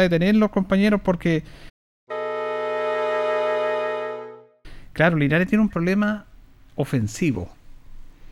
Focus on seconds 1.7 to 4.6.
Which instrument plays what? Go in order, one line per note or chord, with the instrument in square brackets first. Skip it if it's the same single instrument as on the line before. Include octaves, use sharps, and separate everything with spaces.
[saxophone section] B2 G#4 A4 D#5